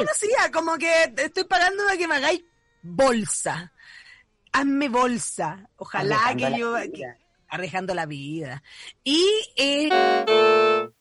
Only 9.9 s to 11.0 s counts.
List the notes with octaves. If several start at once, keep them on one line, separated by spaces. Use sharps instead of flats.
G#3 A#3 C#4 F#4
A#2 A3 A4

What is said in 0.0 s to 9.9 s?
uno hacía, como que estoy pagando para que me hagáis bolsa. Hazme bolsa. Ojalá que yo... que- arriesgando la vida. Y es